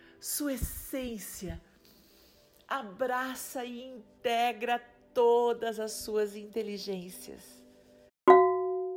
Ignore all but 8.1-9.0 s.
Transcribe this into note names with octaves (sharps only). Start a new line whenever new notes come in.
F#4 F5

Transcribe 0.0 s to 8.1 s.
sua essência abraça e integra todas as suas inteligências,